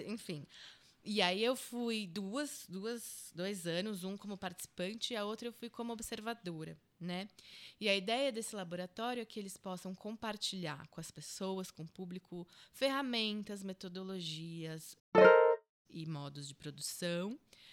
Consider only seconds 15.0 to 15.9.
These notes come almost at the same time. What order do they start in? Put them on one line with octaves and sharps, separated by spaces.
A4 D#5 C5 A#4